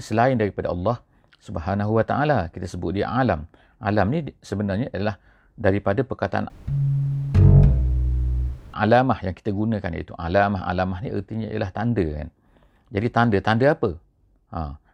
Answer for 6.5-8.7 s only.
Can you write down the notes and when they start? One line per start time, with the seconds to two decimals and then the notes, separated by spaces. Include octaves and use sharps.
6.67 C#3
7.34 F#1 C2
7.63 B1